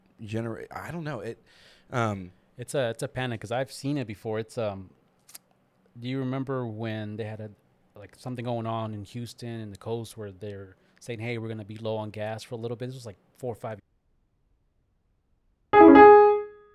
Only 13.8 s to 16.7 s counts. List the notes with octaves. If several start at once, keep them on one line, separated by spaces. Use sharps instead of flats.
G#4
E4
C#4
G#4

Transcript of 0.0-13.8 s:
generate. I don't know it. Um, It's a it's a panic because I've seen it before. It's um. Do you remember when they had a like something going on in Houston and the coast where they're saying, "Hey, we're going to be low on gas for a little bit." This was like four or five